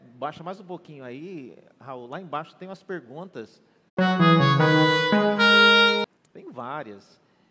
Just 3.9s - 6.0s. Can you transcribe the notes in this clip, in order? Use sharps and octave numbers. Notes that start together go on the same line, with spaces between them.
F#3 F#4
E3 G#4
C#3 C#5
D#3 B4
G#3
A#4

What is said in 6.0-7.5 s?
tem várias.